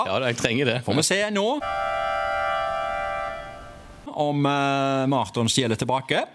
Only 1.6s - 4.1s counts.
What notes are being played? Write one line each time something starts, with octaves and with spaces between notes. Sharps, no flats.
D5 E5 F5 G5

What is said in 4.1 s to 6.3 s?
om uh, Marton stjeler tilbake.